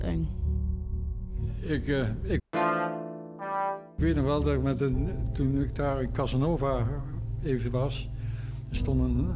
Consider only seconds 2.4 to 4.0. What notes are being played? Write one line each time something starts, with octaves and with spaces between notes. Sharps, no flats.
E3 F3 A3 D4 F4
G3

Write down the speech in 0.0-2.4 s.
eng. Ik, uh, ik